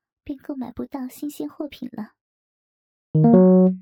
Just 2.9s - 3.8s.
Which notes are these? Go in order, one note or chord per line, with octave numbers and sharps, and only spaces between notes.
D#3
A#3
F#3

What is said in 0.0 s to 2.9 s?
便购买不到新鲜货品了。